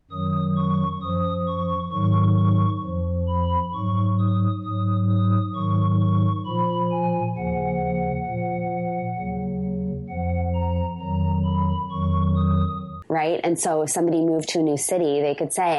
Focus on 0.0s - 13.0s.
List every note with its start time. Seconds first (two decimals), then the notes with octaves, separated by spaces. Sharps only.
0.10 F#2 D#3 F#3 D#6
0.57 C#6
1.01 F#2 F3 D#6
1.48 C#6
1.92 G#2 D#3 F#3 C#6
2.38 C#6
2.83 F2 F3
3.28 B5
3.74 G#2 F#3 C#6
4.19 D#6
4.64 G#2 F#3 D#6
5.10 D#6
5.55 G#2 D#3 F#3 C#6
6.01 C#6
6.45 A#2 F3 B5
6.91 G#5
7.37 D#2 C#3 F3 F#5
8.28 A#2 F3
9.17 D#2 C#3 F#3
10.08 F2 F3 F#5
10.54 A#5
10.99 F2 D#3 F#3 A#5
11.44 B5
11.90 F2 D#3 F#3 C#6
12.35 D#6